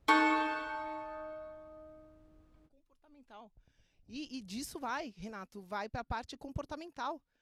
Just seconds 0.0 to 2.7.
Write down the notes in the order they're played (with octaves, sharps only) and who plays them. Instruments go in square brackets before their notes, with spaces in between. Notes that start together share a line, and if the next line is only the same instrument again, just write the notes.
[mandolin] D#4 A5 C#6 F#6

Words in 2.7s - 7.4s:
Comportamental. E, e disso vai, Renato, vai para a parte comportamental